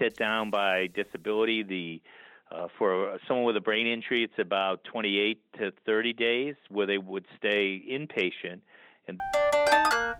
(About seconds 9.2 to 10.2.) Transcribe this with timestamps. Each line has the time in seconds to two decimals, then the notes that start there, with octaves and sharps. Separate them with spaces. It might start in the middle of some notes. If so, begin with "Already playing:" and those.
Already playing: G5
9.33 D4
9.52 D4
9.67 G5
9.72 D#4 A5
9.85 D#6
9.91 A#3 F#6